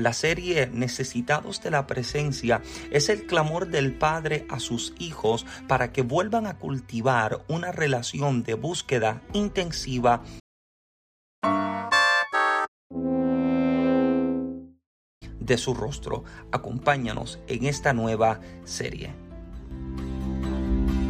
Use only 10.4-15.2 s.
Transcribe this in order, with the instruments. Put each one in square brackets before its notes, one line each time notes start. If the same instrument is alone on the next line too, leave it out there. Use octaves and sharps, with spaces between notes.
[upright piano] G2 E5 C#6 [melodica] A#3
[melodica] C5 D5 F5 [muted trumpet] A5 [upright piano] C#6
[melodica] D#4 G4 A4 [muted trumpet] C#5
[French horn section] E2 C4